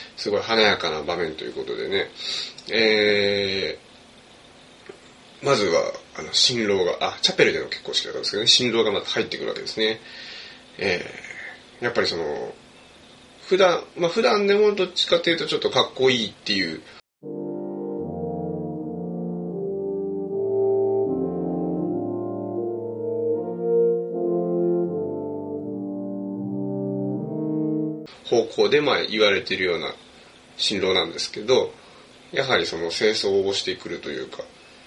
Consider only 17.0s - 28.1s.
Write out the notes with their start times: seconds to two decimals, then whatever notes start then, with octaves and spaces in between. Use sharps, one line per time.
17.23 D3 G3 C4 F4 A#4
17.99 F2 D#3 A#3
18.76 F2 D3 F3 A#3
19.52 F2 D3 G3 D4 G4
20.28 A2 A3 D#4 G4
21.05 D#2 D3 F3 C4 D#4
21.80 A2 G3 D4 F4
22.57 A2 A3 D#4 A#4
23.32 F3 A#3 F4 A#4
24.09 F3 A3 C4 F4
24.85 G2 D3 A3 D4 A4
25.61 A#2 G3 D4
26.37 C3 G3 D4
27.13 D#3 A3 D#4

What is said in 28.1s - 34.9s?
方向でまあ言われてるような新郎なんですけど、やはりその清掃をしてくるというか、